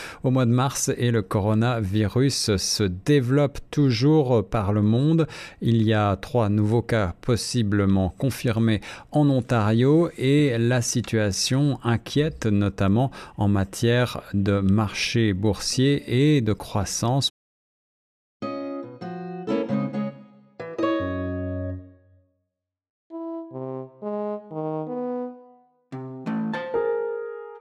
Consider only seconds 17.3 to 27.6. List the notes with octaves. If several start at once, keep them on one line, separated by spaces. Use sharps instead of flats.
C#4 F4 D#5
B2
F3 F#4
A#3 C#4 E4 A4
C#3 G#3 C4 D4 D#4
C#3 G#3 G#4 C#5 D#5
E3
E4 C#5 D#5
F#2
E4
C3
G#3
D#3
B3
C3
E3 A3
C5 A5
G#4 A#4